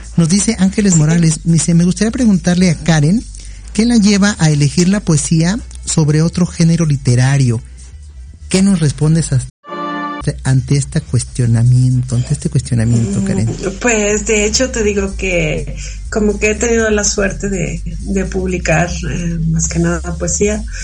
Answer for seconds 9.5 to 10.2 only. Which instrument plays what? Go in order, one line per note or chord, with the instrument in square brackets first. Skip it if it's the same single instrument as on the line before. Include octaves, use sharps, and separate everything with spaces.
[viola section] F3 G#3 D4 D5